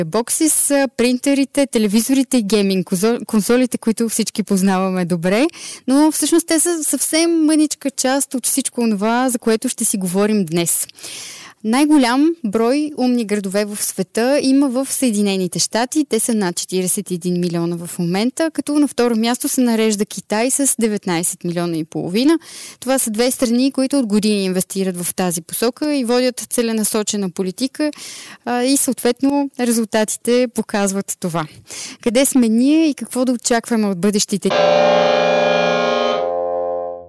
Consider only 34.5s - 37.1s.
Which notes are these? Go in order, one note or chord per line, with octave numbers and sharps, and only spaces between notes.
F2 G#4 D5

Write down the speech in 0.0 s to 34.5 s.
боксис, принтерите, телевизорите и гейминг консолите, които всички познаваме добре, но всъщност те са съвсем мъничка част от всичко това, за което ще си говорим днес. Най-голям брой умни градове в света има в Съединените щати. Те са над 41 милиона в момента, като на второ място се нарежда Китай с 19 милиона и половина. Това са две страни, които от години инвестират в тази посока и водят целенасочена политика и съответно резултатите показват това. Къде сме ние и какво да очакваме от бъдещите